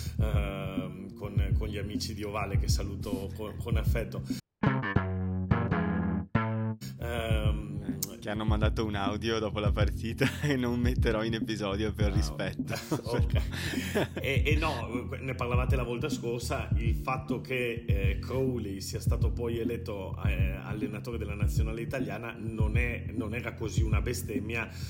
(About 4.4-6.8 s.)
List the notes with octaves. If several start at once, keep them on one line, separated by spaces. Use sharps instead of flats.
C3 G#3
G2
F#2
F#2 A#2 E3
E2 G2 F3 G#3
A2